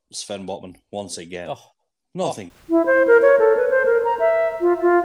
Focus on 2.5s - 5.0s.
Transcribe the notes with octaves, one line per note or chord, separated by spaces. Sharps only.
E4
C5
A#4
C#5
A4
B4
C5
A#4
A#5
E5
F4
F4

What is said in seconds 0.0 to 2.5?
Sven Botman, once again. Oh, Nothing